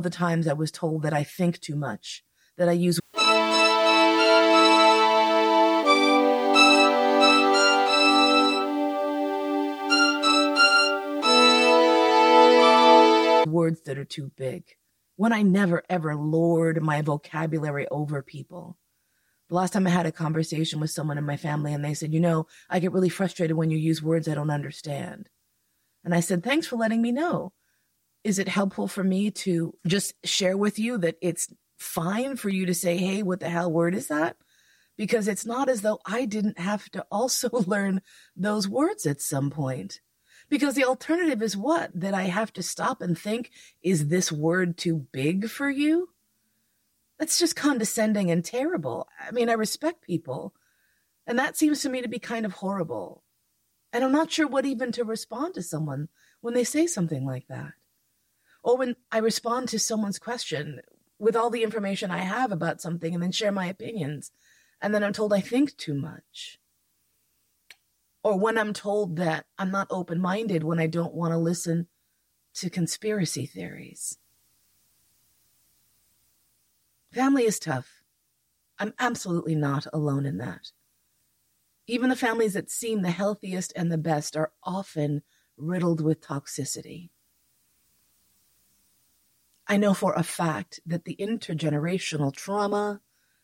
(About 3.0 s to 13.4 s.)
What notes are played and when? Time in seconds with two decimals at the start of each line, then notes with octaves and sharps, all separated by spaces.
3.17 A3 E4 A4 E6
3.52 E6
3.86 E6
4.18 F6
4.52 E6
5.86 B3 D4 G4 D6
6.54 E6
7.21 E6
7.54 F6
7.88 E6
8.56 D4 G4
9.90 F6
10.23 E6
10.57 F6
11.24 B3 E4 A4 E6
12.58 D6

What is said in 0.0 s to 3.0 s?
the times I was told that I think too much, that I use